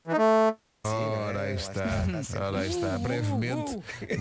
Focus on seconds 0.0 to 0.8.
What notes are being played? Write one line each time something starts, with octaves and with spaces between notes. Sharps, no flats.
E3
D#4
A3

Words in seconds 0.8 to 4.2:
é? Ora aí está, ora aí está. Uh, Brevemente, uh, uh.